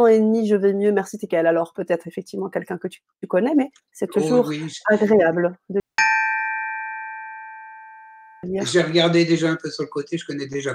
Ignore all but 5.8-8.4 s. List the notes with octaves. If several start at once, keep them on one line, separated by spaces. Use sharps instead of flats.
A5 G6 A6 A#6 D7 D#7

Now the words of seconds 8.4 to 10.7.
lire. J'ai regardé déjà un peu sur le côté, je connais déjà